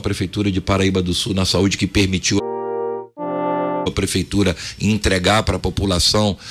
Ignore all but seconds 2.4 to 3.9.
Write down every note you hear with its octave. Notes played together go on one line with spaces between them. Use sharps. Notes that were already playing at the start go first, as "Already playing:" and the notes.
Already playing: A#2 A#3 G4 A#4
C3 F3 D4